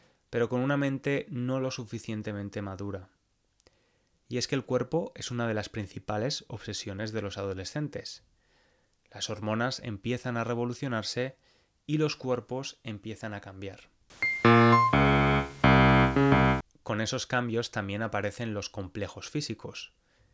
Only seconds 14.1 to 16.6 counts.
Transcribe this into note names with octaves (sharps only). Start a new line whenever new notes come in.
C7
A#2
C6
C#2
C2
C#3
C2